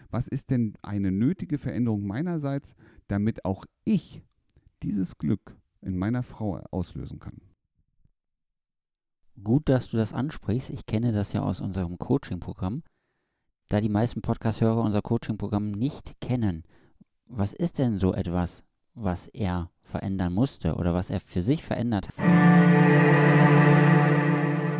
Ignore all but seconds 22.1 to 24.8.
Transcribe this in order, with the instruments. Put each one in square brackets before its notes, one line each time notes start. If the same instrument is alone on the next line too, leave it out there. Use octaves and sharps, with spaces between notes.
[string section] D3 E3 F3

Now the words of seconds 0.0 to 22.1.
Was ist denn eine nötige Veränderung meinerseits, damit auch ich dieses Glück in meiner Frau auslösen kann? Gut, dass du das ansprichst. Ich kenne das ja aus unserem Coaching-Programm. Da die meisten Podcast-Hörer unser Coaching-Programm nicht kennen, was ist denn so etwas, was er verändern musste oder was er für sich verändert